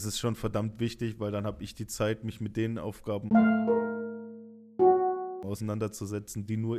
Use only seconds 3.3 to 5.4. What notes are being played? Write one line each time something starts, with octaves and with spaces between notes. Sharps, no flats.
A3 F5
A#4
F#4